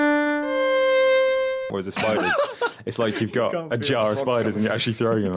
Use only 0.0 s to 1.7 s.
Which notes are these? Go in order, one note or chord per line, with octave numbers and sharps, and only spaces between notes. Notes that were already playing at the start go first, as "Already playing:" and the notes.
Already playing: D4
C5